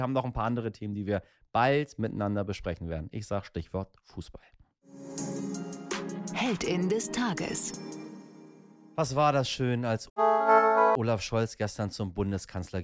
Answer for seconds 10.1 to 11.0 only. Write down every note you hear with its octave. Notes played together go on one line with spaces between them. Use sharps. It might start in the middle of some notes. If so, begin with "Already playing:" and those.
A3 G#4
C#4
A4
A3
B4